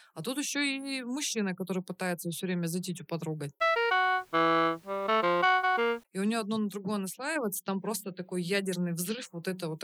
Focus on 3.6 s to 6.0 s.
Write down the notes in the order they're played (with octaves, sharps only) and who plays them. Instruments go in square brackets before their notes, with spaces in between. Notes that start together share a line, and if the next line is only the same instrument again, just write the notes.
[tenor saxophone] E5
A#4
F#4
E3
G3
A3
F3
F#4
F#4
A#3